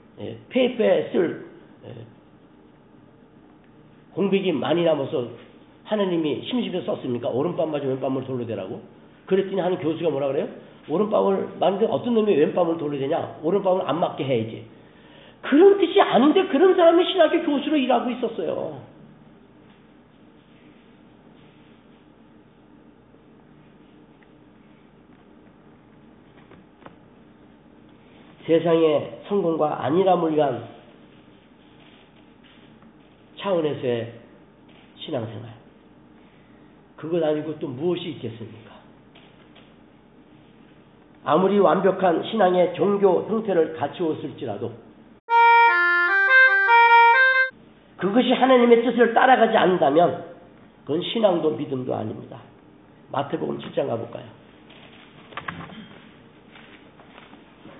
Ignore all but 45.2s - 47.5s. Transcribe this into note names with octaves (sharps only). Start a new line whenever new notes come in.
A#4
F4
G4
C5
G4
A#4
A#4
C5
C5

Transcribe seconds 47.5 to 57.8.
그것이 하나님의 뜻을 따라가지 않는다면 그건 신앙도 믿음도 아닙니다. 마태복음 7장 가볼까요?